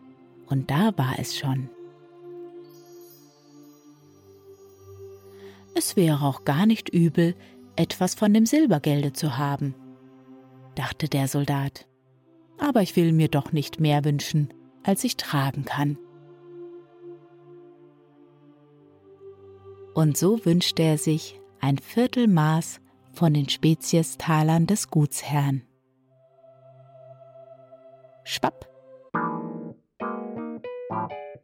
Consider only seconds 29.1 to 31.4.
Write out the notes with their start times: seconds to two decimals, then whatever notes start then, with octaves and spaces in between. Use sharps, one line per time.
29.14 E3 F3 G#3 A#3 D4 D#4
30.00 G#3 A#3 F#4 B4 D#5
30.36 A#3 D#4
30.64 B4
30.90 A2 F3 G3 C#4 G4
31.10 G#4 D5 F#5